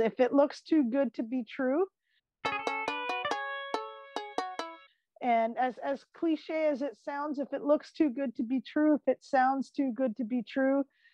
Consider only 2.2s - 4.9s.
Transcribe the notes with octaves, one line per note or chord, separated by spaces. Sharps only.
C#4 A4
G#4
A4
C#4
D4 B4
F#4
D5
G#4 C#5
A4
G#4
F#4
E4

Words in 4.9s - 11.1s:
and as as cliche as it sounds if it looks too good to be true if it sounds too good to be true